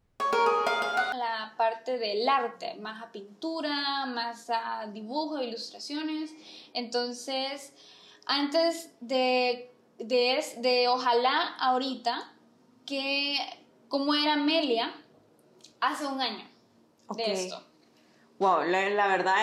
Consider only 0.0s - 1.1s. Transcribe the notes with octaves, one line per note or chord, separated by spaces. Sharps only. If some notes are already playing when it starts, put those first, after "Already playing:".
C#5
A#4
G#4
F5
F5
F#5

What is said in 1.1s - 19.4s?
a la parte del arte, más a pintura, más a dibujo, ilustraciones. Entonces, antes de de, de ojalá ahorita que cómo era Amelia hace un año de esto. Wow, la, verdad